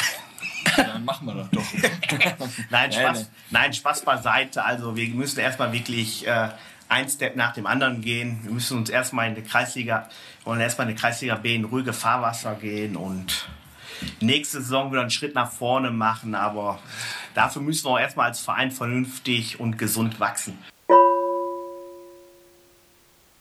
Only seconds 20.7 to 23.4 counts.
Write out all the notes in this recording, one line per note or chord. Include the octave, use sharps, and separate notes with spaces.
F4 C#5 B5